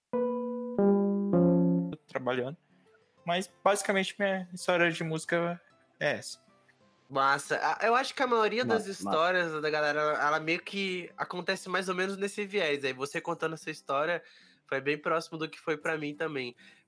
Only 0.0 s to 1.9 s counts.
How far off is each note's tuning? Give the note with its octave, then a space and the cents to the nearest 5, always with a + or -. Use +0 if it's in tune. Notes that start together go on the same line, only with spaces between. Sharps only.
A#3 +0 B4 +0
G3 +35 F4 +0
F3 +0 C#4 +0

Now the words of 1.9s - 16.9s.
eu tô trabalhando. Mas basicamente minha história de música é essa. Massa. Eu acho que a maioria das histórias massa. da galera, ela meio que acontece mais ou menos nesse viés. Aí você contando essa história foi bem próximo do que foi para mim também.